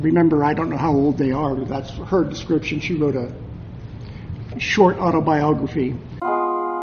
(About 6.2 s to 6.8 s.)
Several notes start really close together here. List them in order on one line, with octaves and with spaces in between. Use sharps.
F4 B3 G#3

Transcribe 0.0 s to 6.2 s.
remember, I don't know how old they are, but that's her description. She wrote a short autobiography.